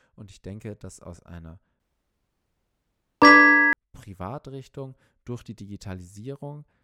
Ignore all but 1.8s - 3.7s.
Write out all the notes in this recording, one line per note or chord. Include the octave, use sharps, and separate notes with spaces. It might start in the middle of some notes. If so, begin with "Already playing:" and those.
D4 B4 A#5 B5 D6 G#6 B6